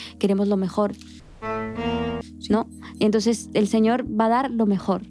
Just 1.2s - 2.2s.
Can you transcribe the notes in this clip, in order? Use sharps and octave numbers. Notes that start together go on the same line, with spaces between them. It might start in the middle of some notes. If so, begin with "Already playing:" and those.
A2 A3
E2 A#3